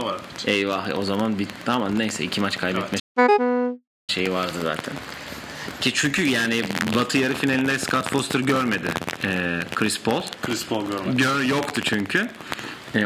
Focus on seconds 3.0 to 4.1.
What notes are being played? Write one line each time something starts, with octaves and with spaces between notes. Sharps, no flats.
B3
G#4
B3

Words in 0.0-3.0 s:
var. Eyvah o zaman bitti ama neyse iki maç kaybetme Evet.